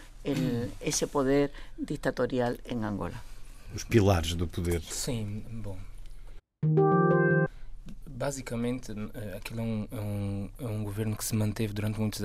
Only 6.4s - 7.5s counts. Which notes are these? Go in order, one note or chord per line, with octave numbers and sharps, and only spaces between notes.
D#3
G4
F3
C5
D#3